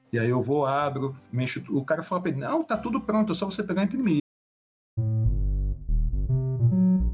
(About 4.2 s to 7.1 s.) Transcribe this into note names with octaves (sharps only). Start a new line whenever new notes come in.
A2
G1
D#1
G1
C3
A#2
F#3
A#1